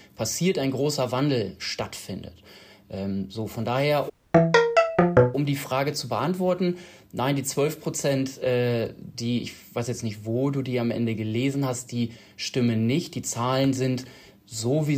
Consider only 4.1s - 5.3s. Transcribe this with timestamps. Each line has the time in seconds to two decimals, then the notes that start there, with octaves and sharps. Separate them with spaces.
4.34 E3
4.54 A#4
4.77 E5
4.99 F3
5.17 B2